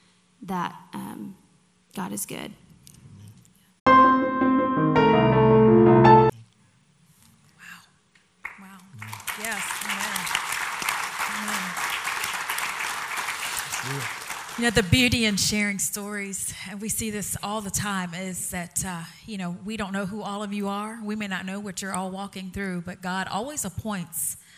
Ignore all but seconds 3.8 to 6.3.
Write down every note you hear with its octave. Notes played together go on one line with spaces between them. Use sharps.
C4 C5 C6
C4
C4
C4
C4
D#3
A3 A#4 A#5
C2
A3
A3
A#2
C2
A4 A5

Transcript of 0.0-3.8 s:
that um, God is good.